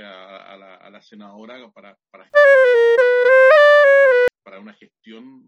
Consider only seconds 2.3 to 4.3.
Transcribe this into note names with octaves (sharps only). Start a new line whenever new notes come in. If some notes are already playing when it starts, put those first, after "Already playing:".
D5
C#5
C5
B4
A#4
C5
B4
B4
C5
D#5
D5
C#5
C5
B4